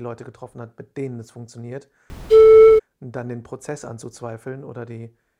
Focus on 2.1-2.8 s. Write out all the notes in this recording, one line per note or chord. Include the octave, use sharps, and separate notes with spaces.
A4